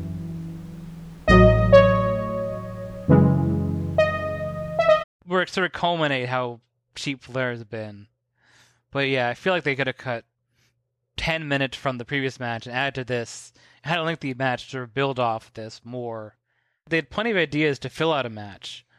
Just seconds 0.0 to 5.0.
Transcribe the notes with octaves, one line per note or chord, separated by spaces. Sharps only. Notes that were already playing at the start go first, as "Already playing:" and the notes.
Already playing: F#2 E3
A1 A2 F#3 D#5
C#5
F#2 C#3 E3 G#3
D#5
E5
D#5